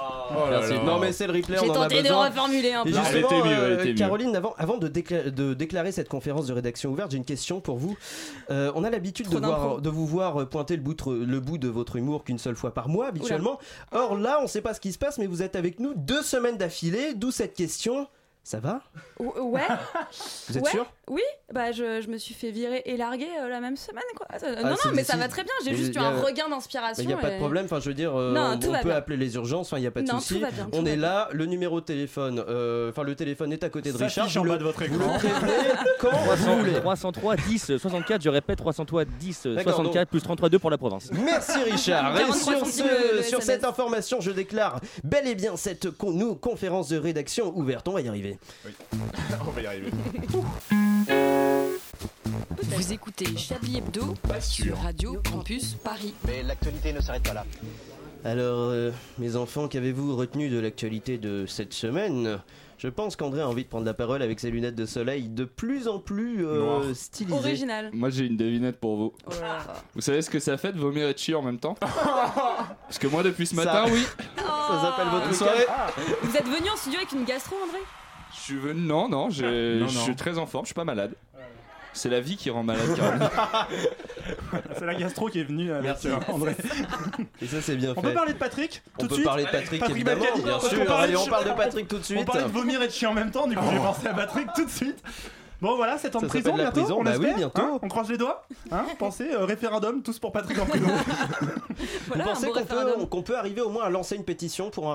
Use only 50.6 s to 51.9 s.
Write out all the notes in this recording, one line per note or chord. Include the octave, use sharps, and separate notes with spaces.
G#3
C#3 F#4 G#4